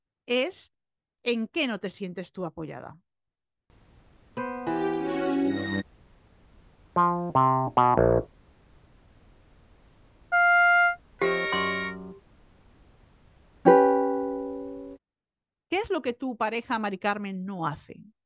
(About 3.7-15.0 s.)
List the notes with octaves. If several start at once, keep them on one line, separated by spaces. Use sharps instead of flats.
B3 C5
E3 G4
C#4 F#4
G2 A#6
F3
C3
B2
A#1
F5
F3 C4 G4 A#4 C#5 D#5 E5 C#6
F#2 D5 C6
C#4 G4 B4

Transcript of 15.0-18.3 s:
¿Qué es lo que tu pareja, Mari Carmen, no hace?